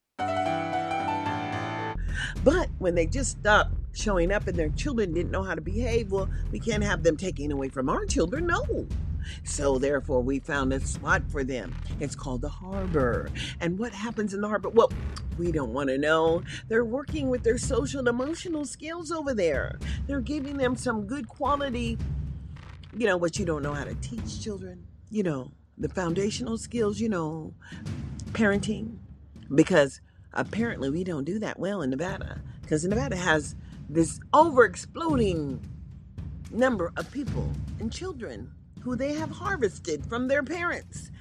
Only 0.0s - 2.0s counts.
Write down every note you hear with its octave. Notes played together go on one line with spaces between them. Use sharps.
G2 F#5
E5
F#5
E3 G5
E3 F#5
G5
G2
A5
A1 A5
A1
A3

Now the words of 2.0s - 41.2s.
but when they just stop showing up and their children didn't know how to behave, well, we can't have them taken away from our children. No. So therefore, we found a spot for them. It's called the harbor. And what happens in the harbor? Well, we don't want to know. They're working with their social and emotional skills over there. They're giving them some good quality, you know, what you don't know how to teach children, you know, the foundational skills, you know, parenting. Because apparently we don't do that well in Nevada. Because Nevada has this over exploding number of people and children who they have harvested from their parents.